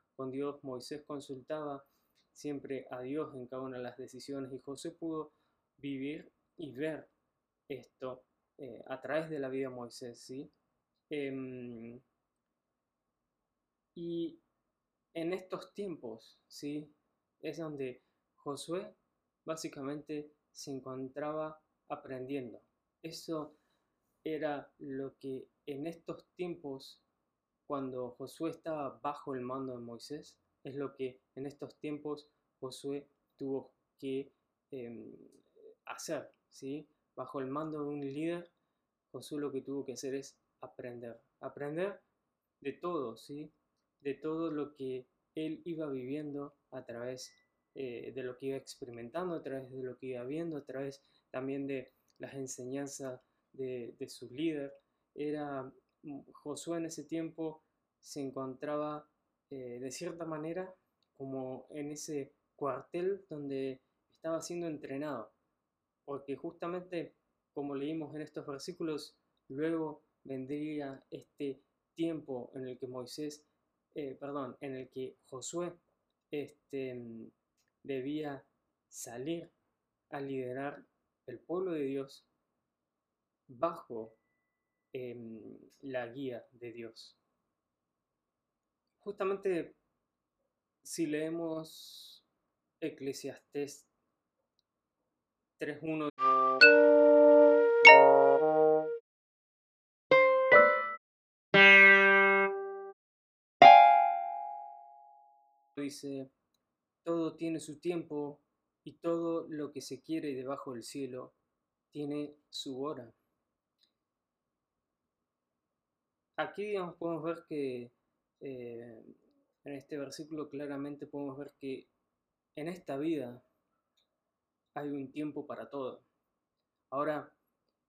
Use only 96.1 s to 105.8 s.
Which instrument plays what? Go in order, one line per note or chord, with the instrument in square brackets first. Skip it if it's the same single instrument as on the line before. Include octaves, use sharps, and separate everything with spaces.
[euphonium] C3 [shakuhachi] D6
[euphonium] D4 [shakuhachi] A#4 [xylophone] F#6 E7
[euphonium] C#3 [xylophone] D#5 A#5 C#7
[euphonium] D#3
[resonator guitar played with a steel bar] C5
[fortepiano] B4 D5 [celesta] E6 B6
[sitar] G3
[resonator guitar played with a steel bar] F5 G5 G#5